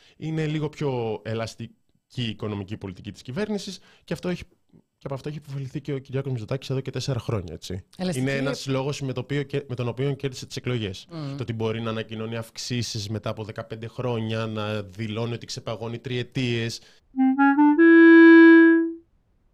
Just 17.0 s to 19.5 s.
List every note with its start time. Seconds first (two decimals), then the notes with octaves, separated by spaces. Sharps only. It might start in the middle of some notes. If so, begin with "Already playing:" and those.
17.16 C4
17.37 C#4
17.58 D4
17.78 E4